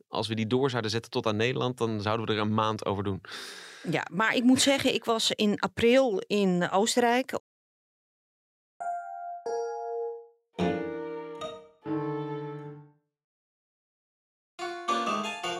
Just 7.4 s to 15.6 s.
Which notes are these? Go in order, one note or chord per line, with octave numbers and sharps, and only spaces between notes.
F5 G5
A#4 F5 G#5
F2 E3 F3 C#4 D4 A#4
D#5
D3 D#3 A4
F4 F#4
A#3 C#4 D4 F4 G4 B4
D#3 G#3 A3 G4
F5 G#5 A5
F3 F#4 A#4 F5 G5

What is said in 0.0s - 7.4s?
Als we die door zouden zetten tot aan Nederland, dan zouden we er een maand over doen. Ja, maar ik moet zeggen, ik was in april in Oostenrijk.